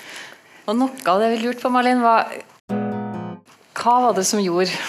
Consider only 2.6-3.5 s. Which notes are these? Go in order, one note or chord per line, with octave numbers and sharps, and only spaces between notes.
A#2 G#3 B3
A#2
F3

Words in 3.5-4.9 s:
hva var det som gjorde